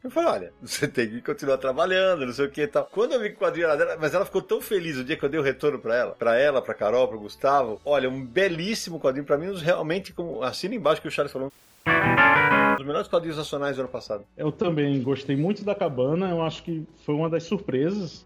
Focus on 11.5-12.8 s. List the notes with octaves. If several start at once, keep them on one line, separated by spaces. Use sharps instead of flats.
E3 E4 F#4 D5
B2 E3 G3
C#4 D4 F4 A4 D5
D3 A#4 B4
G#3 C#4 B4